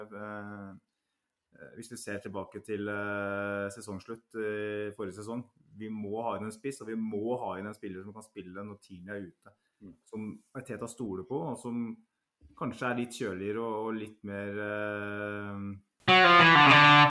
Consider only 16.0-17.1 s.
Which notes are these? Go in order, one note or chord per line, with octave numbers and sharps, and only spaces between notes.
F#3
F3
E3
D3
C#3
D3